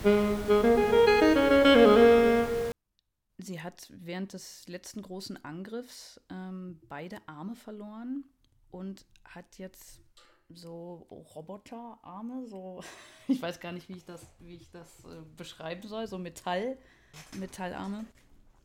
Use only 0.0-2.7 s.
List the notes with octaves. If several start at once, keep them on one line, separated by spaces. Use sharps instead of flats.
G#3
G#3
A#3
G#4
A#4
G#4
D#4
C#4
C#4
C#4
A#3
G#3
A#3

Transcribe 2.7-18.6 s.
Sie hat während des letzten großen Angriffs ähm, beide Arme verloren und hat jetzt so Roboterarme, so ich weiß gar nicht, wie ich das, wie ich das äh, beschreiben soll, so Metall, Metallarme.